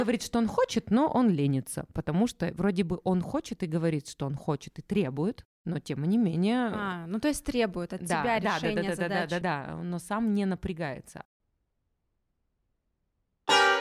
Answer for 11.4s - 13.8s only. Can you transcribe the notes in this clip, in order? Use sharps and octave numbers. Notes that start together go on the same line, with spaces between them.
C#4 G4 A#4 B4 G#5 A5